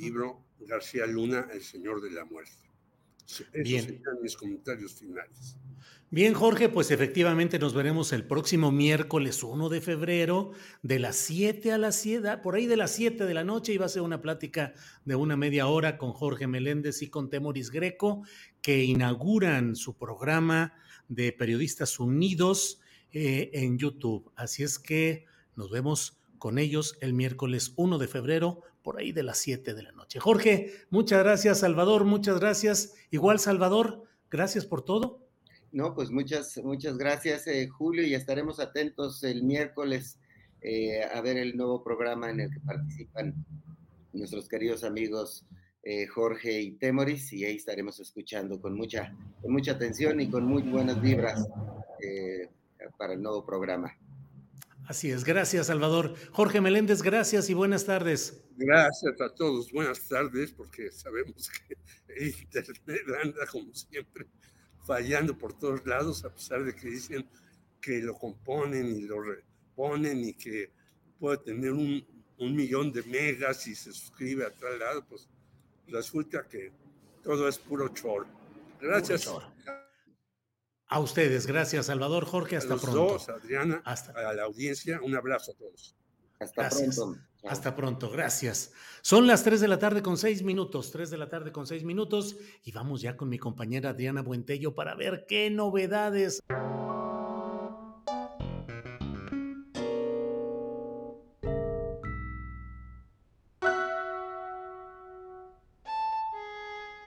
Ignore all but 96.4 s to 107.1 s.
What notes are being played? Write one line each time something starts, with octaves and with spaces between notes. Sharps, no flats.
C3 F#3 G#3 A3
C#6
B3 D5 G#5
F1
A#2
B2
C#2
G2
C#4
B2 C#4 D4 E4 G#4 A#4
D1 G1 C#3 G#4 A#4 E5
B1 G#2 E6 B6
F#4 E5 F#6
A5
G#4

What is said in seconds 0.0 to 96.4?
libro García Luna, El Señor de la Muerte. Esos Bien. serían mis comentarios finales. Bien, Jorge, pues efectivamente nos veremos el próximo miércoles 1 de febrero de las 7 a las 7, por ahí de las 7 de la noche, y va a ser una plática de una media hora con Jorge Meléndez y con Temoris Greco, que inauguran su programa de Periodistas Unidos eh, en YouTube. Así es que nos vemos con ellos el miércoles 1 de febrero, por ahí de las 7 de la noche. Jorge, muchas gracias, Salvador, muchas gracias. Igual, Salvador, gracias por todo. No, pues muchas, muchas gracias, eh, Julio, y estaremos atentos el miércoles eh, a ver el nuevo programa en el que participan nuestros queridos amigos eh, Jorge y Temoris, y ahí estaremos escuchando con mucha, con mucha atención y con muy buenas vibras eh, para el nuevo programa. Así es, gracias, Salvador. Jorge Meléndez, gracias y buenas tardes. Gracias a todos, buenas tardes, porque sabemos que Internet anda como siempre fallando por todos lados, a pesar de que dicen que lo componen y lo reponen y que puede tener un, un millón de megas y se suscribe a tal lado, pues resulta que todo es puro choro. Gracias. Puro A ustedes, gracias, Salvador. Jorge, hasta a los pronto. dos, Adriana, a la audiencia, un abrazo a todos. Hasta Gracias. pronto. Hasta pronto, gracias. Son las 3 de la tarde con 6 minutos, 3 de la tarde con 6 minutos y vamos ya con mi compañera Adriana Buentello para ver qué novedades